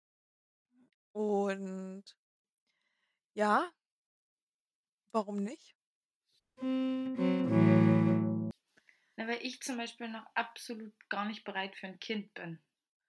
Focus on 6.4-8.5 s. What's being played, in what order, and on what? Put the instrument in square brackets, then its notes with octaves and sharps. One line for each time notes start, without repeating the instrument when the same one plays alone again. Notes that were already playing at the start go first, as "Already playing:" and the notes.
[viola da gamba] C4
F#3 C4
A2 E3 F#3